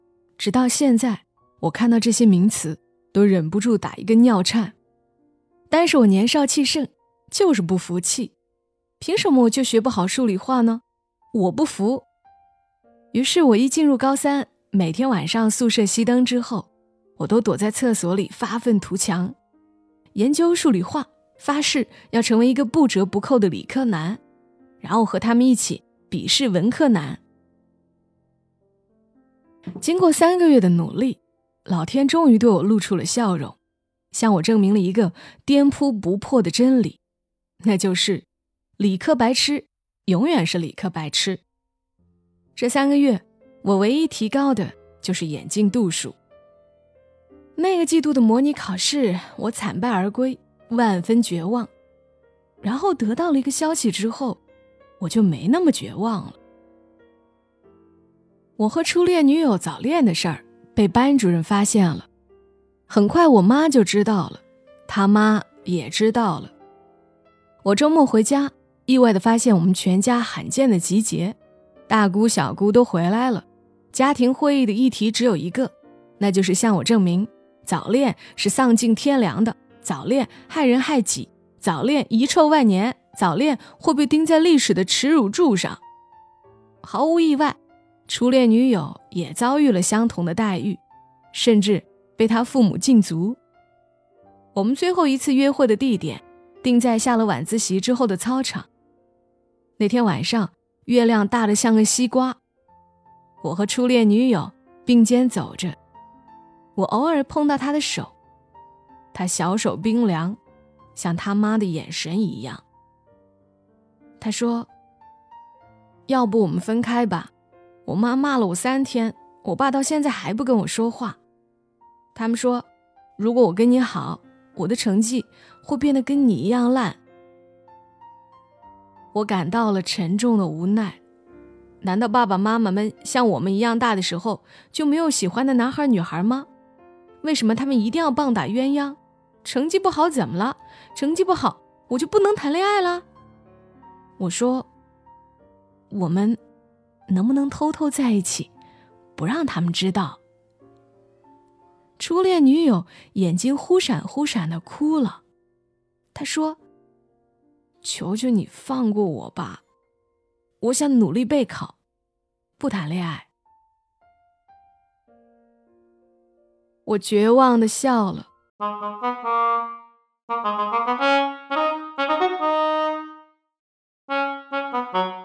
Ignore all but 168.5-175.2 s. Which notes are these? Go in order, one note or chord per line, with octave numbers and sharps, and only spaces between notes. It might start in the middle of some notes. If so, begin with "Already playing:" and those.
G#3
G#3
B3
A#3
A#3
G#3
G#3
A#3
B3
C#4
C#4
D#4
C#4
D#4
F#4
D#4
C#4
C#4
B3
F#3